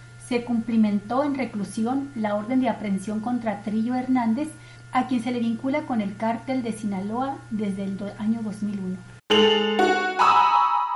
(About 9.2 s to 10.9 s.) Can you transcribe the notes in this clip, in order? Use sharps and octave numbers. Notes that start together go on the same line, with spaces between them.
G#3 A4 F7 F#7
F#4
G#5 A#5 B5 C#6 D#6 E6